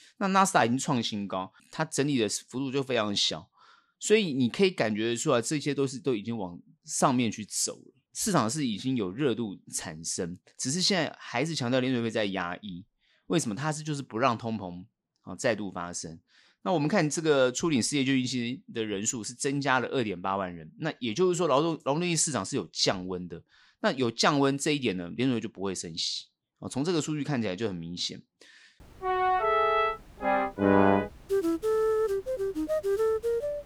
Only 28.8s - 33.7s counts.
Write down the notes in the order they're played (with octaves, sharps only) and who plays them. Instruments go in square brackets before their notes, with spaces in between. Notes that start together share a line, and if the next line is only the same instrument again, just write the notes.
[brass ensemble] F#4
G#4 A4 E5
G3 C4 G#4
[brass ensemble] E2 G#3 B4 [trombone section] G2
[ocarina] G4
E4
A4
G4
C5
G4
D#4
D#5
G4
A4
A#4
D5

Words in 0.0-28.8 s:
那纳斯达已经创新高，它整理的幅度就非常小，所以你可以感觉出来，这些都是都已经往上面去走了。市场是已经有热度产生，只是现在还是强调联准会在压抑。为什么？它是就是不让通膨啊再度发生。那我们看这个初领失业救济金的人数是增加了二点八万人，那也就是说劳动劳动力市场是有降温的。那有降温这一点呢，联准会就不会升息啊。从这个数据看起来就很明显。